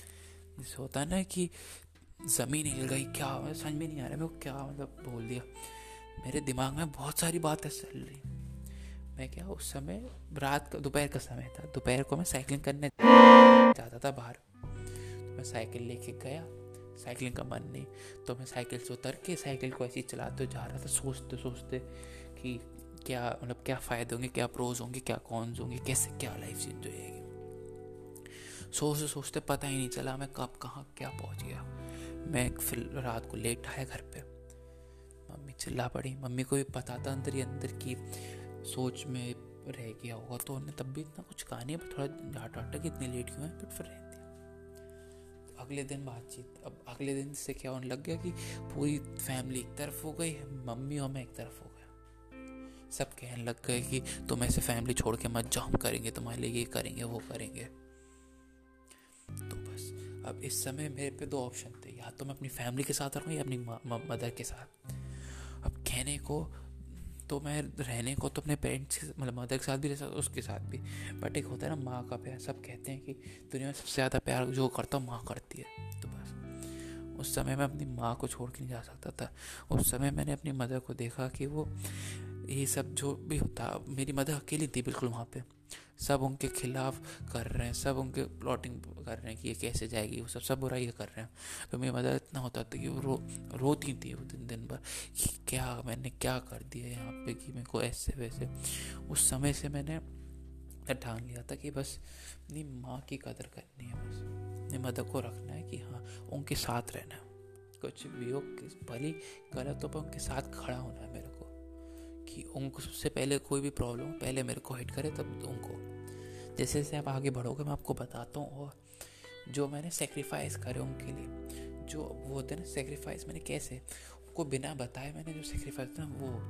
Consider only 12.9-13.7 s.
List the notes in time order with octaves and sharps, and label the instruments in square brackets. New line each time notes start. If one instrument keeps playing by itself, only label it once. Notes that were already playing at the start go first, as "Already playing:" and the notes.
[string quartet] A#3 C4 D4 D#4 B4 C5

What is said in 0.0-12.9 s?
जैसे होता है ना कि ज़मीन हिल गई, क्या? समझ में नहीं आ रहा मैं क्या मतलब बोल दिया। मेरे दिमाग में बहुत सारी बातें चल रही। मैं क्या उस समय रात का, दोपहर का समय था। दोपहर को मैं साइकिलिंग करने